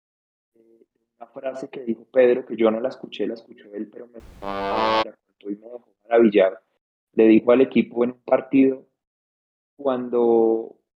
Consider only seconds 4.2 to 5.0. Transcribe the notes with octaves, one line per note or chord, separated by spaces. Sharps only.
G2
A2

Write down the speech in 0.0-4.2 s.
eh, una frase que dijo Pedro, que yo no la escuché, la escuchó él, pero me